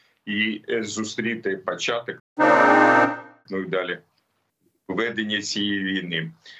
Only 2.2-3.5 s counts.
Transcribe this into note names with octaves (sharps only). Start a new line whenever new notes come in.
A#2 C#3 C4 D4 D#4